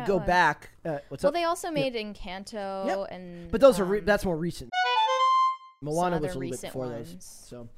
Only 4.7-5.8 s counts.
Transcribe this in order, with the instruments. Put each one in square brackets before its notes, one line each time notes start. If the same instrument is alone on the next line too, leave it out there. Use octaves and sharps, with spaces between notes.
[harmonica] F#5
B4
A5
C5
C6